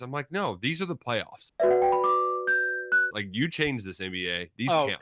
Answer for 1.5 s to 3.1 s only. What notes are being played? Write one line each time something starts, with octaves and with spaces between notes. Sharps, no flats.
F#4 B4 D5 E5
F#5
G5
B5
D6
G6
F#6